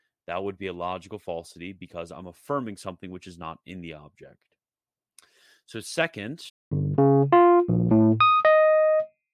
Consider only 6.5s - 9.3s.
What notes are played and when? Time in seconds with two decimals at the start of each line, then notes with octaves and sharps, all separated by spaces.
6.72 G1
6.98 C#3
7.32 F4
7.68 A#1
7.91 A2
8.20 D#6
8.45 D#5